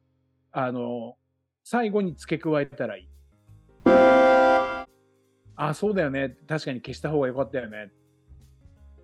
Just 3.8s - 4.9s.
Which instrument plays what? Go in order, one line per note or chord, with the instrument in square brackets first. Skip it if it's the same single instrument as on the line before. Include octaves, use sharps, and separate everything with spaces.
[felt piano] C4 [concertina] E4 G4 F5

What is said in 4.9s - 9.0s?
あ、そうだよね。確かに消した方がよかったよね。